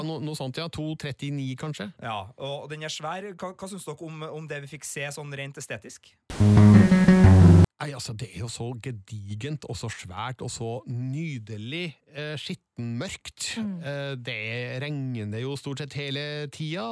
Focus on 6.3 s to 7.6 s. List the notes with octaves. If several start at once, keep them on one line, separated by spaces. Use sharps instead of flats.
G#2
G#2
F#3
F#3
F#3
F#2
E3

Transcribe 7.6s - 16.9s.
Nei, altså, Det er jo så gedigent og så svært og så nydelig eh, skittenmørkt. Eh, det regner jo stort sett hele tida,